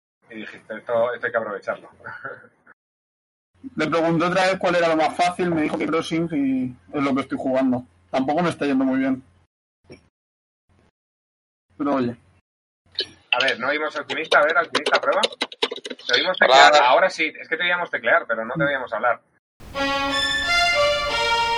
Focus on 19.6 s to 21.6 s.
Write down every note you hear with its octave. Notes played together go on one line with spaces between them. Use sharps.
C#4
A6
F5
D5
A#4